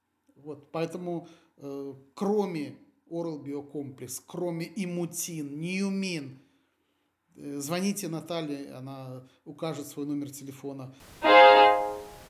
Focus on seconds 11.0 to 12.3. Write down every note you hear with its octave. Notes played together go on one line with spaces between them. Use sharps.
D#4 G#4 C5 F5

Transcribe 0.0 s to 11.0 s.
Вот, поэтому э, кроме Oral Биокомплекс, кроме имутин, неумин, Э, звоните Наталье, она укажет свой номер телефона.